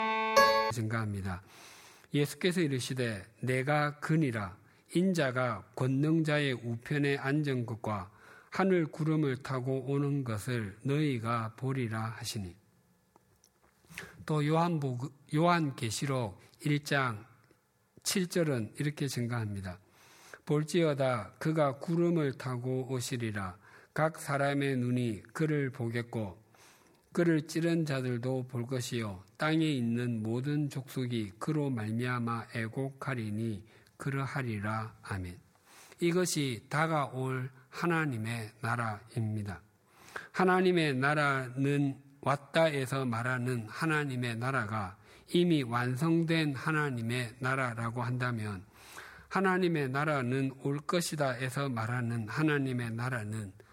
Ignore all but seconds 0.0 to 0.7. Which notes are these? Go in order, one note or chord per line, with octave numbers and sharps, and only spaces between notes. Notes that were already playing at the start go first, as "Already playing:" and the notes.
Already playing: A3
C#5